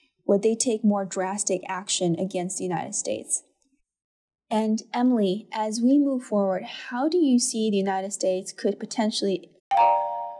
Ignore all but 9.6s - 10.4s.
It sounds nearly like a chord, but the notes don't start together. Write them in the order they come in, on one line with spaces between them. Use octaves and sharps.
G5 F5 A#5 D5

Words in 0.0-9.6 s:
Would they take more drastic action against the United States? And Emily, as we move forward, how do you see the United States could potentially